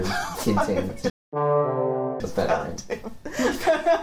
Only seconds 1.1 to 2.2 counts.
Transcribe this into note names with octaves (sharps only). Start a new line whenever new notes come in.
D3
C3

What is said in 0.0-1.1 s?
of tinting to